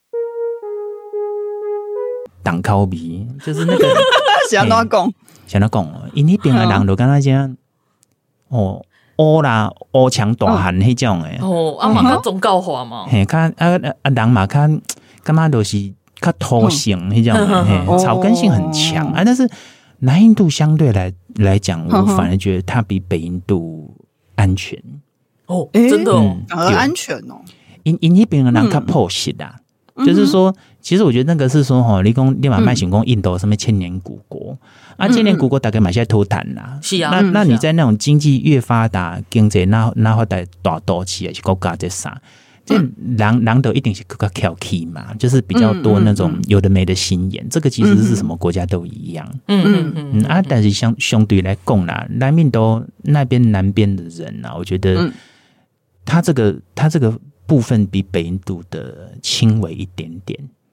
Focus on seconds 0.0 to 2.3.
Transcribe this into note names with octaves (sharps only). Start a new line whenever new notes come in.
A#4
G#4
G#4
G#4
B4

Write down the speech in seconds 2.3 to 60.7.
挡高比，就是那个想哪讲？像他讲，因那边的人都跟他讲，哦，乌啦，乌强大汉那种诶。哦，阿妈他宗教化嘛，嘿，看啊啊人嘛，看干嘛都是较土性那种，嘿，草根性很强啊。但是南印度相对来来讲，我反而觉得它比北印度安全。哦，真的，反而安全哦。因因那边的人较朴实啦。就是说，其实我觉得那个是说哈，你讲立马卖行宫印度什么千年古国啊，千年古国大概买下偷谈啦。是啊，那那你在那种经济越发达、经济那那发达大多起来是国家在啥？这狼狼的一定是更加挑剔嘛，就是比较多那种有的没的心眼。这个其实是什么国家都一样。嗯嗯嗯啊，但是相相对来讲啦，南面都那边南边的人啊，我觉得他这个他这个。部分比北印度的轻微一点点，